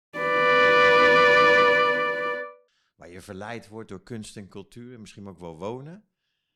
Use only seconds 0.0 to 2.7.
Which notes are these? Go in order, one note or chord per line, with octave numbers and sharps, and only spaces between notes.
B4 D5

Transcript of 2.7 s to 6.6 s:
waar je verleid wordt door kunst en cultuur en misschien ook wel wonen.